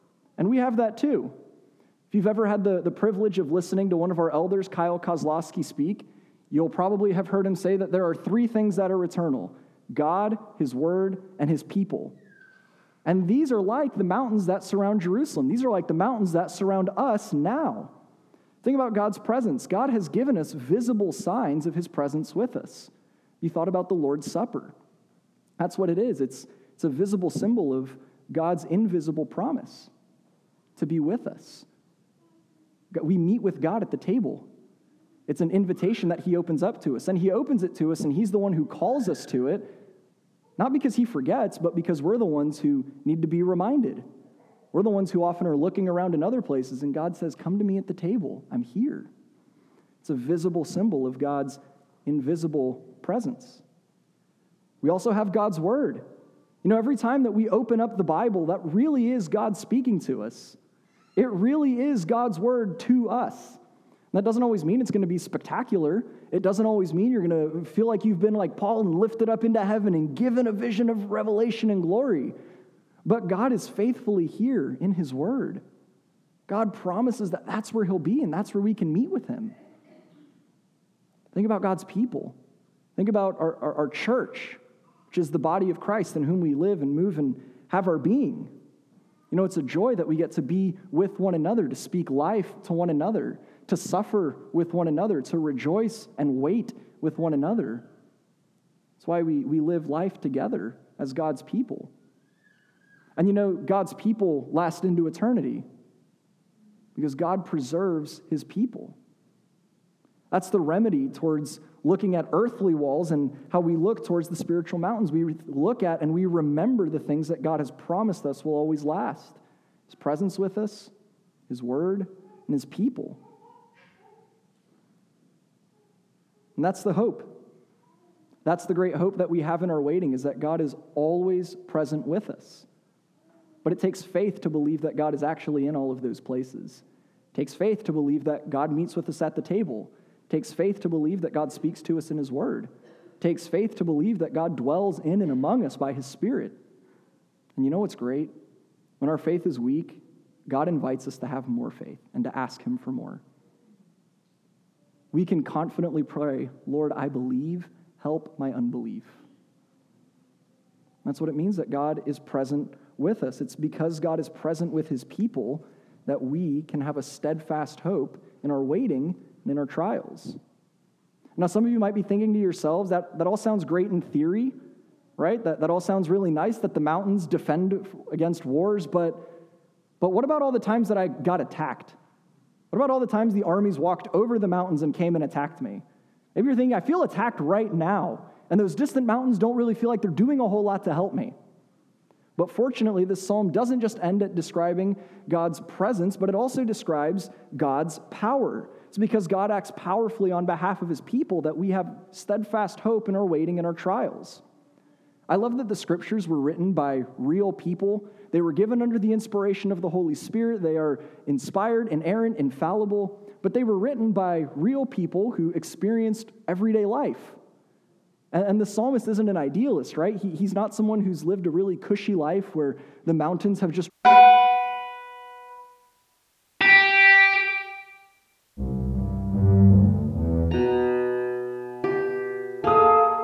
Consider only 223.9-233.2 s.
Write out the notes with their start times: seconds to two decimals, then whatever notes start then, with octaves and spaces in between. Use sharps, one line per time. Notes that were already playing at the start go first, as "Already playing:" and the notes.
224.05 B4 F#5
226.61 G4
228.58 C2
228.90 G2
229.31 G2
229.74 D2
230.12 E2
230.51 B2 A#5
231.84 G4
232.64 A#3 G#4 A4 F5 A5 D#6